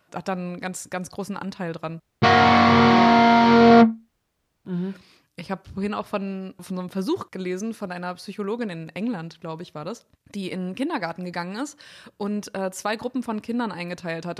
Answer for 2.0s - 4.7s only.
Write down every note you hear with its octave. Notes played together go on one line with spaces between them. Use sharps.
A#3 F#4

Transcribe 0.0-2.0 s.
Hat dann einen ganz, ganz großen Anteil dran.